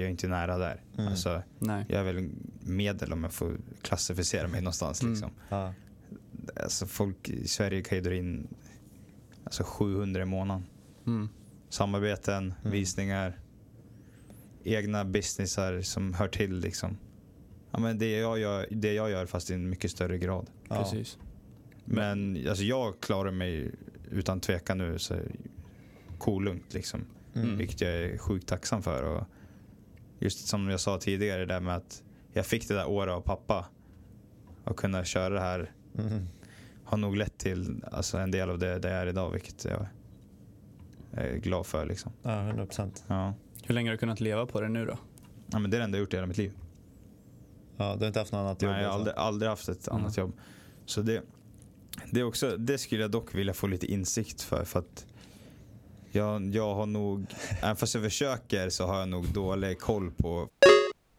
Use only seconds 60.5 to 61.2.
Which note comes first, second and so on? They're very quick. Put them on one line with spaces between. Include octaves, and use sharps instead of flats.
C#5 F#4 G#4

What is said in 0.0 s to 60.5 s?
jag är inte nära där. Mm. Alltså, Nej. jag är väl medel om jag får klassificera mig någonstans. Mm. Liksom. Ja. Alltså, folk i Sverige kan ju dra in alltså, 700 i månaden. Mm. Samarbeten, Mm. visningar, egna businessar som hör till liksom. Ja, men det, jag gör, det jag gör fast i en mycket större grad. Ja. Precis. Men alltså, jag klarar mig utan tvekan nu så kolugnt liksom. Mm. Vilket jag är sjukt tacksam för. Och just som jag sa tidigare, det där med att jag fick det där året av pappa. Och kunna köra det här Mm. har nog lett till alltså, en del av det, det jag är idag, vilket jag är glad för. Liksom. Ja, 100 procent. Ja. Hur länge har du kunnat leva på det nu då? Ja, men det är det enda jag gjort i hela mitt liv. Ja, du har inte haft något annat jobb? Nej, jag har alltså? aldrig, aldrig haft ett annat Mm. jobb. Så det, det, är också, det skulle jag dock vilja få lite insikt för. för att jag, jag har nog, även fast jag försöker så har jag nog dålig koll på